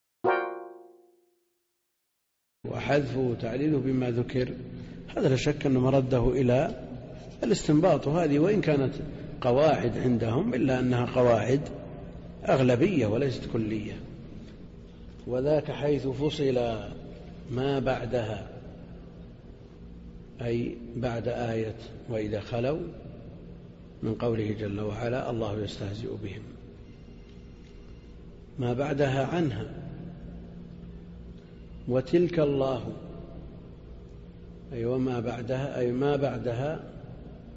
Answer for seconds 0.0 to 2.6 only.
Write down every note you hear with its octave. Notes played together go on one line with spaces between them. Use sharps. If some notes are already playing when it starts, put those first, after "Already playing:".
F4 F#4 A#4 C5 D5 G5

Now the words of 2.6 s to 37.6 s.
وحذفه وتعليله بما ذكر. هذا لا شك أن مرده إلى الاستنباط وهذه وإن كانت قواعد عندهم إلا أنها قواعد أغلبية وليست كلية. وذاك حيث فصل ما بعدها أي بعد آية وإذا خلوا من قوله جل وعلا الله يستهزئ بهم. ما بعدها عنها وتلك الله. أي وما بعدها أي ما بعدها